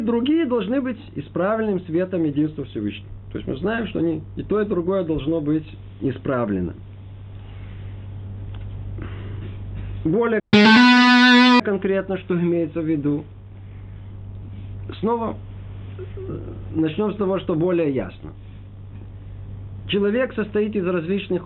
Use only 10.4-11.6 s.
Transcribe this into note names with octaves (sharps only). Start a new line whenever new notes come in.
G#3
A3
B3